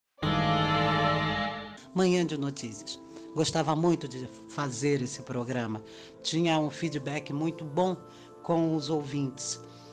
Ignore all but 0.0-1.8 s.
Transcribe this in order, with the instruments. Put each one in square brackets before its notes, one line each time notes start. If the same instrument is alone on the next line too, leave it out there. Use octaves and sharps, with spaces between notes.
[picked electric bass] A1 G2 D#3 [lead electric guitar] G#3 [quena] A4 [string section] D5 F5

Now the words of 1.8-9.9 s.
Manhã de Notícias. Gostava muito de fazer esse programa. Tinha um feedback muito bom com os ouvintes.